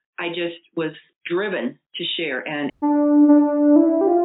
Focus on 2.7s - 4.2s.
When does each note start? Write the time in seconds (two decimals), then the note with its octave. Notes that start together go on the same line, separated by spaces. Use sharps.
2.82 D4
3.28 D4
3.76 E4
4.01 G4
4.07 F4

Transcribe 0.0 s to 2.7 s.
I just was driven to share and